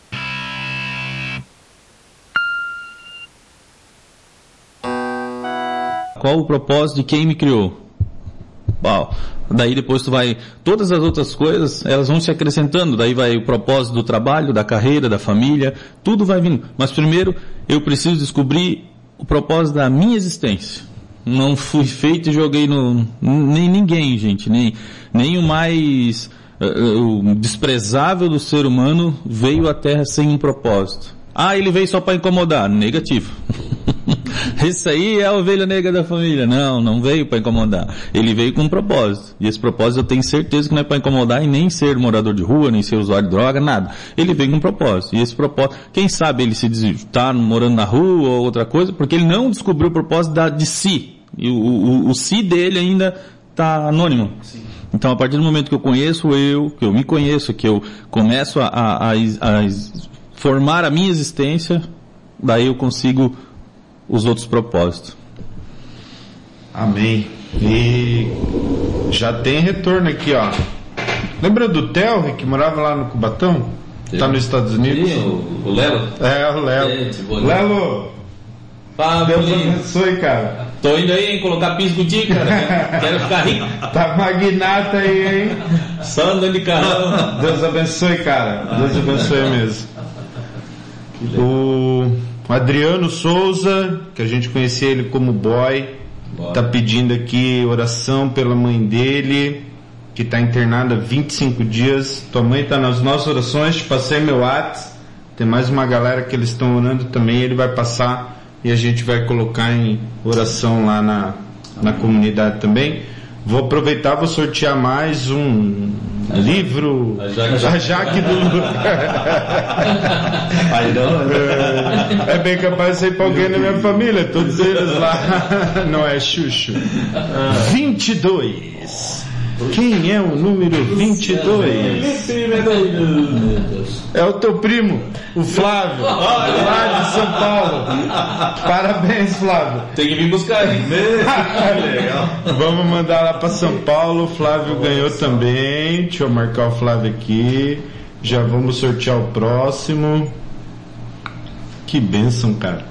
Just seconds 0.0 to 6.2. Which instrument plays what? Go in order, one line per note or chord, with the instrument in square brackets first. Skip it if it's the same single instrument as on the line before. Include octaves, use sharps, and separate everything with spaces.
[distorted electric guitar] C2 E4
[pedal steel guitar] F6
[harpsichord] B2 [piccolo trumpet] G5
[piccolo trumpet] E4 [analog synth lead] F#5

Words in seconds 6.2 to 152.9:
Qual o propósito de quem me criou? Uau. Daí depois tu vai, todas as outras coisas, elas vão se acrescentando. Daí vai o propósito do trabalho, da carreira, da família, tudo vai vindo. Mas primeiro eu preciso descobrir o propósito da minha existência. Não fui feito e joguei no, nem ninguém, gente, nem, nem o mais uh, o desprezável do ser humano veio à Terra sem um propósito. Ah, ele veio só para incomodar. Negativo. Esse aí é a ovelha negra da família. Não, não veio para incomodar. Ele veio com um propósito. E esse propósito eu tenho certeza que não é para incomodar e nem ser morador de rua, nem ser usuário de droga, nada. Ele veio com um propósito. E esse propósito, quem sabe ele se está morando na rua ou outra coisa, porque ele não descobriu o propósito da, de si. E o, o, o si dele ainda está anônimo. Sim. Então, a partir do momento que eu conheço eu, que eu me conheço, que eu começo a, a, a, a formar a minha existência, daí eu consigo os outros propósitos. Amém. E já tem retorno aqui, ó. Lembra do Theo que morava lá no Cubatão? Sim. Tá nos Estados Unidos? Sim, o, o Lelo? É, o Lelo. Lelo! Fala, Deus abençoe, cara. Tô indo aí, hein, colocar piso contigo, cara. Quero ficar rico. Tá magnata aí, hein? Só andando de carro. Deus abençoe, cara. Deus abençoe mesmo. O Adriano Souza, que a gente conhecia ele como boy, Bora. tá pedindo aqui oração pela mãe dele, que está internada 25 dias. Tua mãe está nas nossas orações, te passei meu WhatsApp. Tem mais uma galera que eles estão orando também, ele vai passar e a gente vai colocar em oração lá na, na comunidade também. Vou aproveitar, vou sortear mais um a livro. A Jaque, a Jaque do Aí não, é, é bem capaz de ser para alguém da minha família, todos eles lá. Não é Xuxo. 22. Quem é o número 22? É o teu primo, o Flávio, lá de São Paulo. Parabéns, Flávio. Tem que vir buscar aí. Legal. Vamos mandar lá para São Paulo. O Flávio ganhou também. Deixa eu marcar o Flávio aqui. Já vamos sortear o próximo. Que bênção, cara.